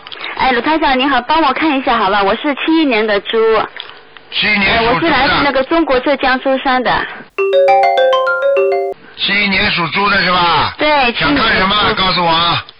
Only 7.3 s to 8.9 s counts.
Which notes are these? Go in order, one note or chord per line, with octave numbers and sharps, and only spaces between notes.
G4
C#5
G5
F5
C5
C6
F6
C#5
G4
F5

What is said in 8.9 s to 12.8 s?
七一年属猪的是吧？对，想看什么？告诉我啊。